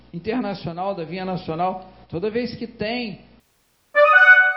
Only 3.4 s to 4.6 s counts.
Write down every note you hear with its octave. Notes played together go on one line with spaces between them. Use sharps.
D5
D#6
F#5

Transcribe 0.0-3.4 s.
internacional, da vinha nacional. Toda vez que tem